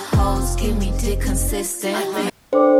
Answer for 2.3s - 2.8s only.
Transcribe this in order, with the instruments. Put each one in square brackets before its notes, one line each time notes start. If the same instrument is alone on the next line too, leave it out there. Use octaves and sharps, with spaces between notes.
[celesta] D4 A4 D5 G5 D6 [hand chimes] C5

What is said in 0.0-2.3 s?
hoes. Give me dick consistently.